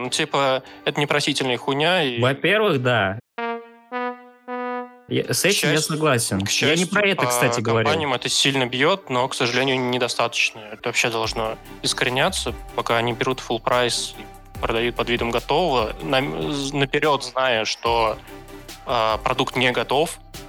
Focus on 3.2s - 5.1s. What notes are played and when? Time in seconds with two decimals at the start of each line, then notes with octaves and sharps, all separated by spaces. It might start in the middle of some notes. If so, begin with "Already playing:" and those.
3.38 A#3
3.92 B3
4.48 B3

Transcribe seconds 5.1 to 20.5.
Я, с этим счастью, я согласен. К счастью, я не про это, кстати, говорю. компаниям это сильно бьет, но, к сожалению, недостаточно. Это вообще должно искореняться, пока они берут full прайс и продают под видом готового, на, наперед зная, что э, продукт не готов.